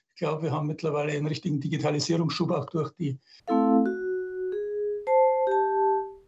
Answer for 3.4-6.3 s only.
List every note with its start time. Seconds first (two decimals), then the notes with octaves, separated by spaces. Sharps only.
3.48 A3 C4 E4 A4 F5
3.86 F#4
4.52 G#4
5.07 C5 A5
5.47 G4 A5